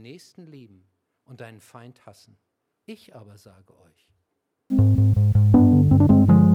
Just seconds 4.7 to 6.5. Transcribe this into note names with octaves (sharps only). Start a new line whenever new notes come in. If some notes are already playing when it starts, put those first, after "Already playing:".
Already playing: G#3 C4
G#2
G#2
G#2
G#2
G2 B3 D4
D3
G2 C4
D4
G2 G#3 C4
D3 F3 G#3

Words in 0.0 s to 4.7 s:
Nächsten lieben und deinen Feind hassen. Ich aber sage euch,